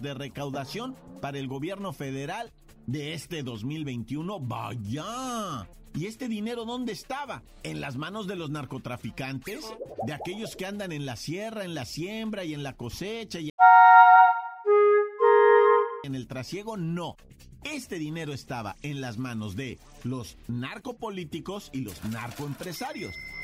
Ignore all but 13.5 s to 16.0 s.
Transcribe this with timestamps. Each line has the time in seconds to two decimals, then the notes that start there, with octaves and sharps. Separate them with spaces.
13.59 F#5 A#5 F6
14.64 G#4
15.17 G#4 A#4 C6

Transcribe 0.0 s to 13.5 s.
de recaudación para el gobierno federal de este 2021. Vaya. ¿Y este dinero dónde estaba? ¿En las manos de los narcotraficantes? ¿De aquellos que andan en la sierra, en la siembra y en la cosecha y